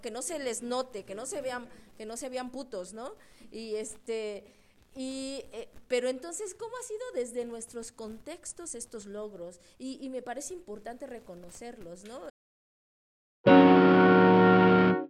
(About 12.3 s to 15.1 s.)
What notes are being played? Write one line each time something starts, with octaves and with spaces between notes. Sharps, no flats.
F#3 C4 C#4 D#4 F#4 A#4 C#5